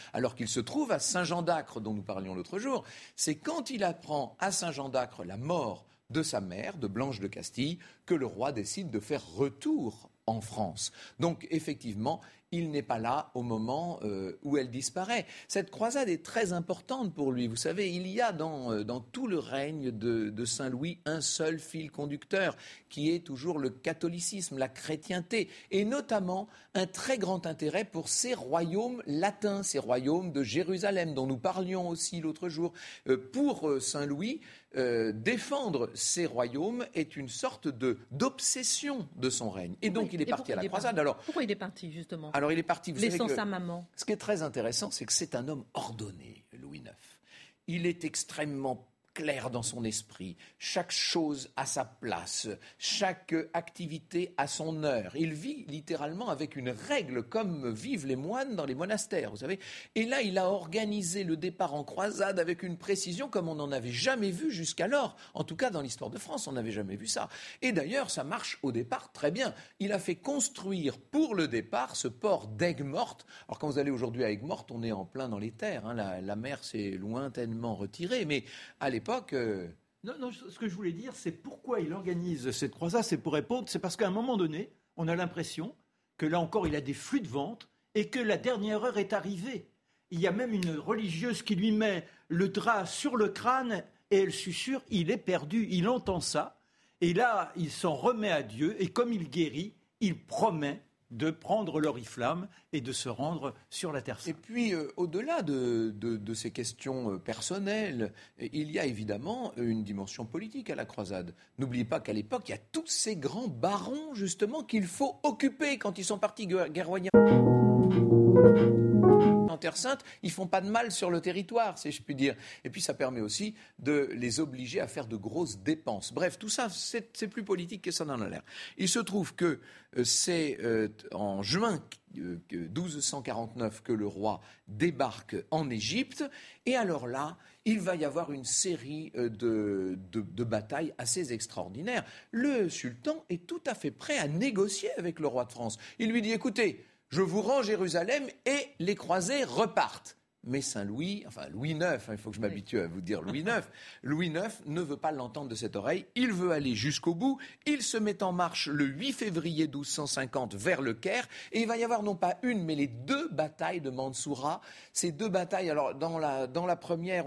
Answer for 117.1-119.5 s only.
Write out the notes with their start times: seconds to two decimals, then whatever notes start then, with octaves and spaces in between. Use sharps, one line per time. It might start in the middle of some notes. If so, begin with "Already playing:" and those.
117.14 G#3 A#4
117.30 B2
117.46 B2
117.62 G#3
117.78 F#3
117.95 A#2
118.11 A#2
118.27 F#3
118.36 B4
118.44 G#3 A#4
118.60 A#2
118.76 A#2
118.92 G#3
119.03 F#4
119.08 D#3 G#4
119.25 G#3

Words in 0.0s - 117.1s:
alors qu'il se trouve à Saint-Jean d'Acre, dont nous parlions l'autre jour, c'est quand il apprend à Saint-Jean d'Acre la mort de sa mère, de Blanche de Castille, que le roi décide de faire retour en France. Donc effectivement, il n'est pas là au moment euh, où elle disparaît. Cette croisade est très importante pour lui. Vous savez, il y a dans, euh, dans tout le règne de, de Saint-Louis un seul fil conducteur, qui est toujours le catholicisme, la chrétienté, et notamment un très grand intérêt pour ces royaumes latins, ces royaumes de Jérusalem, dont nous parlions aussi l'autre jour. Euh, pour Saint-Louis, euh, défendre ces royaumes est une sorte de d'obsession de son règne. Et donc il est Et parti à la croisade. parti? Alors, Pourquoi il est parti, justement? Alors il est parti. Vous savez Laissant que- sa maman. ce qui est très intéressant, c'est que c'est un homme ordonné, Louis IX. Il est extrêmement clair dans son esprit, chaque chose à sa place, chaque activité à son heure. Il vit littéralement avec une règle comme vivent les moines dans les monastères, vous savez. Et là, il a organisé le départ en croisade avec une précision comme on n'en avait jamais vu jusqu'alors. En tout cas, dans l'histoire de France, on n'avait jamais vu ça. Et d'ailleurs, ça marche au départ très bien. Il a fait construire pour le départ ce port d'Aigues-Mortes. Alors quand vous allez aujourd'hui à Aigues-Mortes, on est en plein dans les terres. Hein. La, la mer s'est lointainement retirée. Mais à l'époque, non, non, ce que je voulais dire, c'est pourquoi il organise cette croisade, c'est pour répondre, c'est parce qu'à un moment donné, on a l'impression que là encore, il a des flux de vente et que la dernière heure est arrivée. Il y a même une religieuse qui lui met le drap sur le crâne et elle susurre, il est perdu, il entend ça. Et là, il s'en remet à Dieu et comme il guérit, il promet de prendre l'oriflamme et de se rendre sur la Terre Et puis, euh, au-delà de, ces questions euh, personnelles, il y a évidemment une dimension politique à la croisade. N'oubliez pas qu'à l'époque, il y a tous ces grands barons, justement, qu'il faut occuper. Quand ils sont partis guerroyer